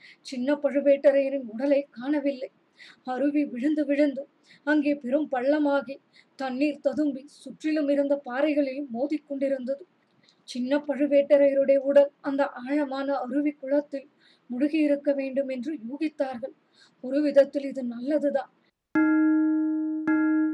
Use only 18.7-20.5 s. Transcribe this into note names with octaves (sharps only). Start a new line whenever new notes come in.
D#4
D#4